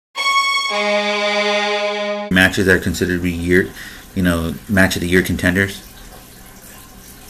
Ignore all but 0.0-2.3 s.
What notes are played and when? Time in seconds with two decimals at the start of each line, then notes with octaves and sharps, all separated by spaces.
0.17 C#6
0.70 G#3